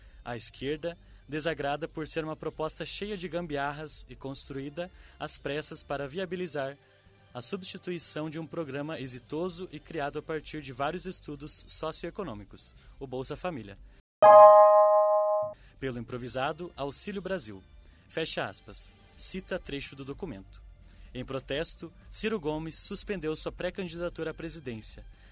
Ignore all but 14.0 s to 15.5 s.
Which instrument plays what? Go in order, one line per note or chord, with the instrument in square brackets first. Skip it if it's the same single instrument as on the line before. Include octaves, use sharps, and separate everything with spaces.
[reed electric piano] D#5 G#5 C6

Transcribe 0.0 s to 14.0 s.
À esquerda, desagrada por ser uma proposta cheia de gambiarras e construída às pressas para viabilizar a substituição de um programa exitoso e criado a partir de vários estudos socioeconômicos, o Bolsa Família,